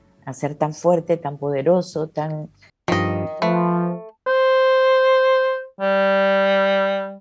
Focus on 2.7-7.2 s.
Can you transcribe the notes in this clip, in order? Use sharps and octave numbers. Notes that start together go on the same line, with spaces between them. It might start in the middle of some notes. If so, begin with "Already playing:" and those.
G2 D#3 F3 D#5
F3 A3 B4
C5
G3